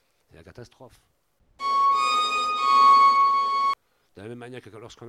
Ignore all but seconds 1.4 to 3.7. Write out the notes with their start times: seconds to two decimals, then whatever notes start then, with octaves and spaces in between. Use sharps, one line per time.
1.61 C#6
1.94 D#6
2.60 C#6
3.26 C#6